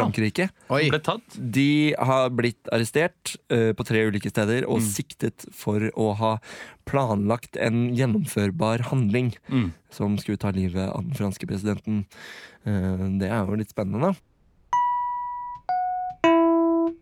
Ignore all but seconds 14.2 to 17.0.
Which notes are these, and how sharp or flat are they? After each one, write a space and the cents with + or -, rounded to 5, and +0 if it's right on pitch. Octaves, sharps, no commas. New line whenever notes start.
B5 -20
F#5 -20
E4 +10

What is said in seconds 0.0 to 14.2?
Frankrike. Oi, ble tatt. De har blitt arrestert på tre ulike steder og Mm. siktet for å ha planlagt en gjennomførbar handling Mm. som skulle ta livet av den franske presidenten. Det er jo litt spennende, da.